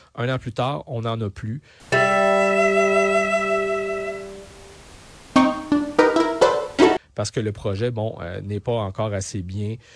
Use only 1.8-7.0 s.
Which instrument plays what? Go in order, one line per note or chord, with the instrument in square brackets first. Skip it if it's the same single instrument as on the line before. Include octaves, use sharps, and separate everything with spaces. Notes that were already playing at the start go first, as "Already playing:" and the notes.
[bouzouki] G3 [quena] E5
[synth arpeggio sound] C4 D#4 G5 C#6
D4
D#4 G4 A#4 B4
E4 A#4
F#4 A4 B4 C5 D5
C#4 D#4 E4 F#4 A4